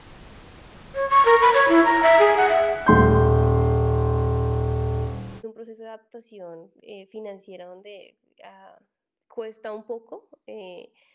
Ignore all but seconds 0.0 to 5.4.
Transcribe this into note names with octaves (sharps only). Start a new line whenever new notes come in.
C#5
C#6
A#4
B5
C#5
E4
A#5
E5
G#4
F#5
E5
D#1 C6 G6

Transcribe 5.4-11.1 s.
un proceso de adaptación eh, financiera donde ah, cuesta un poco. Eh,